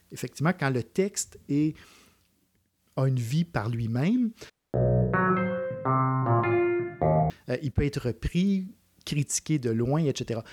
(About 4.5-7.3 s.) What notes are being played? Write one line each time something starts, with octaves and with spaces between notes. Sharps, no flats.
B1
F#3
C5
C3
A#2
F4
D#2